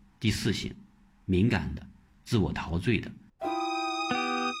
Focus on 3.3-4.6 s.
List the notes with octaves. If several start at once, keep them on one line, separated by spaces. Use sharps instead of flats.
E4 F4 E5 G5 D#6
B3 G4